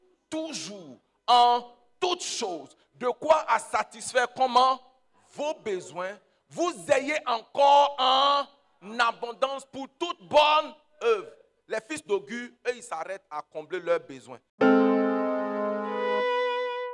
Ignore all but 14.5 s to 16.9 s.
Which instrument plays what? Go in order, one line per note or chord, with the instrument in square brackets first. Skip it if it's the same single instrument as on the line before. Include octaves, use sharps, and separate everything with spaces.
[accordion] G#3 [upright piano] C4 [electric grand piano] A4 F6
[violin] B4